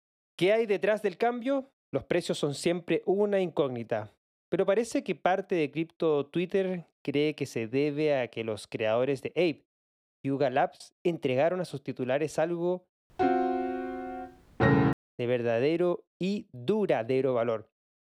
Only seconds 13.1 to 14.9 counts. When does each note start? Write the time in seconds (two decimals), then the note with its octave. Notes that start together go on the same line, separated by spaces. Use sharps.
13.19 C4 F4 F#4
14.60 E1 C2 A2 C#3 E3 A#6